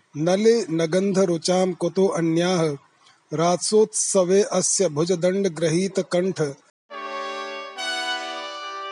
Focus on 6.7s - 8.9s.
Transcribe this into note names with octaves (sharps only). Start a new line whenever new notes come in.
A3 D4 G4 C#5
B3 E4 G4 F#5
D5
G4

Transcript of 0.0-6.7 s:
नल नगंध रुचाम कुतो अन्याह रात्सोत्सवे अस्य भुजदंड ग्रहीत कंठ